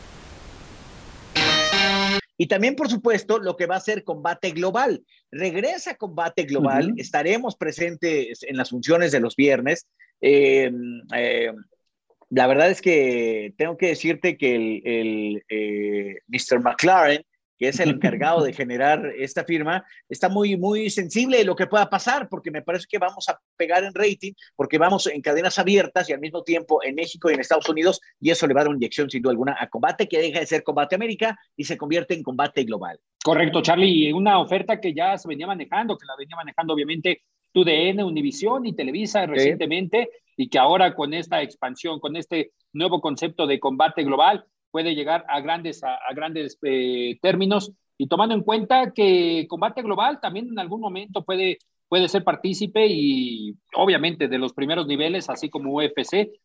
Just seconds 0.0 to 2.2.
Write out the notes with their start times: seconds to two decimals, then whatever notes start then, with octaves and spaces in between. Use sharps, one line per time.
1.36 A#2 D#3
1.48 D#5
1.72 G3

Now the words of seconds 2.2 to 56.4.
Y también, por supuesto, lo que va a ser Combate Global. Regresa Combate Global. Estaremos presentes en las funciones de los viernes. Eh, la verdad es que tengo que decirte que el, el Mr. McLaren que es el encargado de generar esta firma, está muy, muy sensible de lo que pueda pasar, porque me parece que vamos a pegar en rating, porque vamos en cadenas abiertas y al mismo tiempo en México y en Estados Unidos, y eso le va a dar una inyección sin duda alguna a combate, que deja de ser combate América y se convierte en combate global. Correcto, Charlie, una oferta que ya se venía manejando, que la venía manejando obviamente TUDN, Univisión y Televisa recientemente, y que ahora con esta expansión, con este nuevo concepto de combate global, puede llegar a grandes, a, grandes eh, términos. Y tomando en cuenta que combate global también en algún momento puede, puede ser partícipe y obviamente de los primeros niveles, así como UFC,